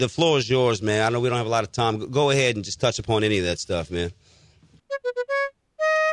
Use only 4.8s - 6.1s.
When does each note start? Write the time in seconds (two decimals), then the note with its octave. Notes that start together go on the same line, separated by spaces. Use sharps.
4.90 C#5
5.04 B4
5.16 B4
5.29 C#5
5.79 D#5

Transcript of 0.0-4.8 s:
The, floor is yours, man. I know we don't have a lot of time. Go, go ahead and just touch upon any of that stuff, man.